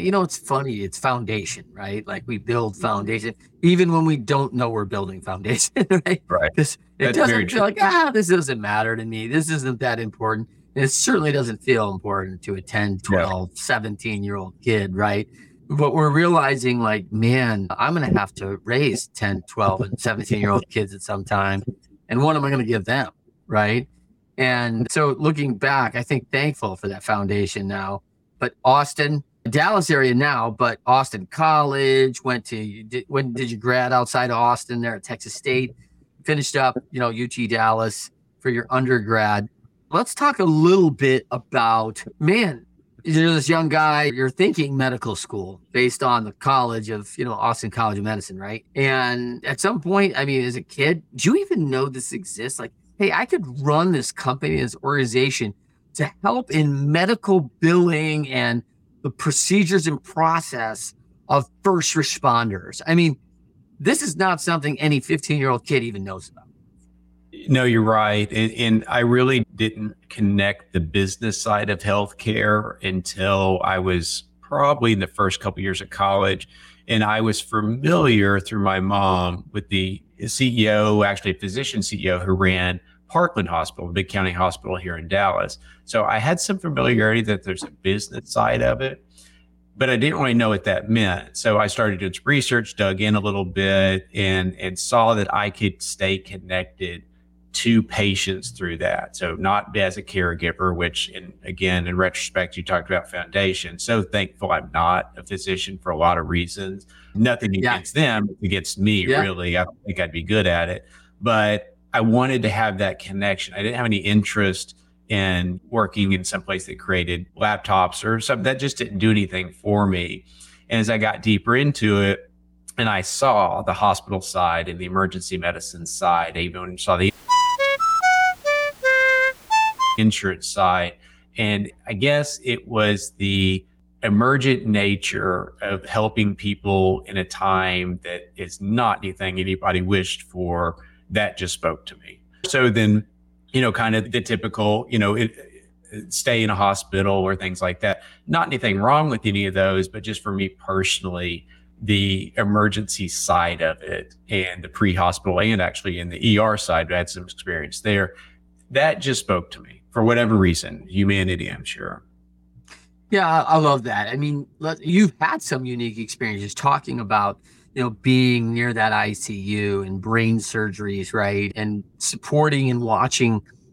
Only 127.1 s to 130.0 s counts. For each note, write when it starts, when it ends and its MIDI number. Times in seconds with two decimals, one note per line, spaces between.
127.29 127.55 83
127.59 127.75 73
127.79 127.99 88
128.02 128.30 78
128.45 128.68 74
128.83 129.28 72
129.51 129.69 81
129.79 129.93 84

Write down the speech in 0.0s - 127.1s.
You know, it's funny. It's foundation, right? Like we build foundation, even when we don't know we're building foundation, right? Right. Because it That's doesn't feel like, ah, this doesn't matter to me. This isn't that important. And it certainly doesn't feel important to a 10, 12, yeah. 17 year old kid, right? But we're realizing, like, man, I'm going to have to raise 10, 12, and 17 year old kids at some time. And what am I going to give them, right? And so looking back, I think thankful for that foundation now but Austin, Dallas area now, but Austin College went to did, when did you grad outside of Austin there at Texas State? Finished up, you know, UT Dallas for your undergrad. Let's talk a little bit about man. You're this young guy. You're thinking medical school based on the college of you know Austin College of Medicine, right? And at some point, I mean, as a kid, do you even know this exists? Like, hey, I could run this company, this organization to help in medical billing and the procedures and process of first responders. I mean, this is not something any 15 year old kid even knows about. No, you're right. And, and, I really didn't connect the business side of healthcare until I was probably in the first couple of years of college. And I was familiar through my mom with the CEO, actually a physician CEO who ran Parkland Hospital, big county hospital here in Dallas. So I had some familiarity that there's a business side of it, but I didn't really know what that meant. So I started doing some research, dug in a little bit, and and saw that I could stay connected to patients through that. So not as a caregiver, which in, again, in retrospect, you talked about foundation. So thankful I'm not a physician for a lot of reasons. Nothing against yeah. them, against me, yeah. really. I don't think I'd be good at it. But I wanted to have that connection. I didn't have any interest in working in some place that created laptops or something that just didn't do anything for me. And as I got deeper into it, and I saw the hospital side and the emergency medicine side, I even saw the